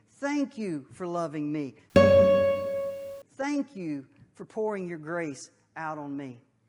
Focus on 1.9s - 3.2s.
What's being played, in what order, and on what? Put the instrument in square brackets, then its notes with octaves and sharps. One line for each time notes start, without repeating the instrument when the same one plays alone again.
[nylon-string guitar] C#5